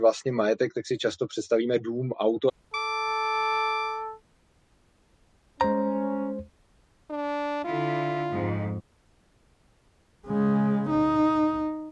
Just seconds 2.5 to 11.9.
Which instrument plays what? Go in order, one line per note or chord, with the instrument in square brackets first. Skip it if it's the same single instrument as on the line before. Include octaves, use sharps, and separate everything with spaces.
[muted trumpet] A4 [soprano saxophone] D6
[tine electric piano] G#3 C5 [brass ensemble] C#4 [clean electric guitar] A#5
[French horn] D4
[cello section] D3 E4 [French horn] F4
[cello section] F2 G#2
[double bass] C#3 G#3
D#4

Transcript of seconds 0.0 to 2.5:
vlastně majetek, tak si často představíme dům, auto